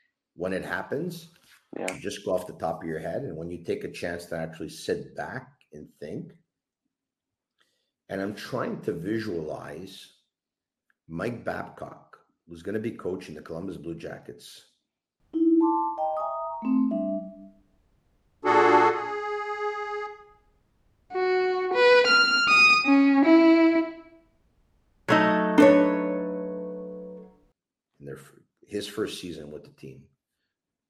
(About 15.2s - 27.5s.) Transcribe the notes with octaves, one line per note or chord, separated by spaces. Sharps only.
D#4 E4
A5 C6 D6
D#5 G5 A#5
E5 G#5 A#5 C#6 D#6
A3 C4
G3 D4 E5
A#2 D4 F#4 G#4 A4
G#4
F#4
B4
F6
D#6
C#4
E4
F#3 A3 D#4
D4 A4 B4 C#5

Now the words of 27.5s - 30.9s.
in their his first season with the team,